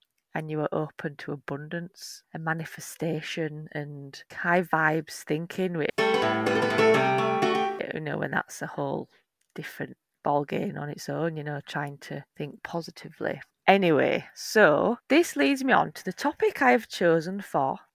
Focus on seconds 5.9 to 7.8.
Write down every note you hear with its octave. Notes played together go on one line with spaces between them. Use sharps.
G3 A3 A4
B3 B4
A2
G3 B3 B4
A4
B3 B4
A2
A3 A4
C3 G3 G4
A3
A3 F#4
G4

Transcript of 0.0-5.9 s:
and you are open to abundance and manifestation and high vibes thinking,